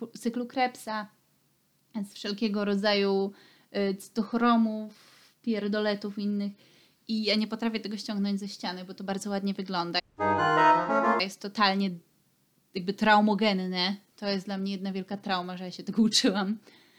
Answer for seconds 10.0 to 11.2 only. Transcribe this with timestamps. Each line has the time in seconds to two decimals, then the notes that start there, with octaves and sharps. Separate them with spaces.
10.19 G2 D#4 G#4
10.38 D#3 F4 F#6
10.57 D#4 B4 D#5 E5 A#5
10.74 F3
10.88 A3 C#4
11.03 A3 A#3 F4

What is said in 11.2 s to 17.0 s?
Jest totalnie jakby traumogenne. To jest dla mnie jedna wielka trauma, że ja się tego uczyłam.